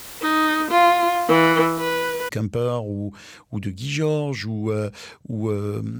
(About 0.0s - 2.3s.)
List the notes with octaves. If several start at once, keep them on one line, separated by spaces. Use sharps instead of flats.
D#4
F4
E3
B4